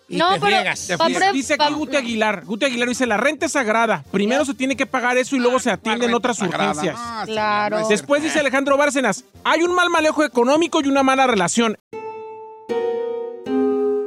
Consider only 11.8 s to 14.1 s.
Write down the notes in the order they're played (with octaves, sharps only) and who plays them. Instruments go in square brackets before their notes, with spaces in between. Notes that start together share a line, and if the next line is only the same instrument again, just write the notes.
[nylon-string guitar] A4
B3 F#4 A#4
[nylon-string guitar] C4 [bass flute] G#4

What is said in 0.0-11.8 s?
Y No, te pero- friegas. Te friegas. Dice aquí Guti Aguilar. Guti Aguilar dice, la renta es sagrada. Primero se tiene que pagar eso y luego se atienden La otras sagrada. urgencias. No, señor, Claro. no Después dice Alejandro Bárcenas, hay un mal manejo económico y una mala relación.